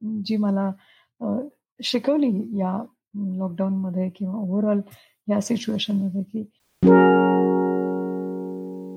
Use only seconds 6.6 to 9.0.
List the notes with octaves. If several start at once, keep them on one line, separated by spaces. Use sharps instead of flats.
F#3 C#4 G#4 A#4